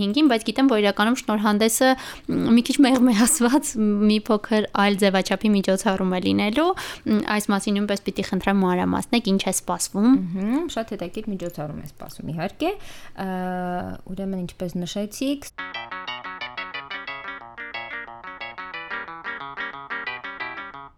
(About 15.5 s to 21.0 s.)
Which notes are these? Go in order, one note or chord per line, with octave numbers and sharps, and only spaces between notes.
F#3 C#4
A#2 E5 G5
F#3 C#4
B2 F#5 A#5
F#3 C#4
B2 D5 F#5
F#3 C#4 C#5 E5
C#3 B4 D5
G3 C#4 D5 F#5
C#3 C#5 E5
G3 C#4
A#2
A#3 D4
A#2 C#5 E5
A#3 D4
A#2
F#3 C#4
A#2 C#5 E5
F#3 C#4
E3 B4 D5
G3 A#3 C#4
E3
G3 A#3 C#4
C#3
G3 A#3 C#4
C#3
G3 A#3 C#4
B2 G4 B4
G3 C#4
B2 E4 G4
G3 C#4
C#3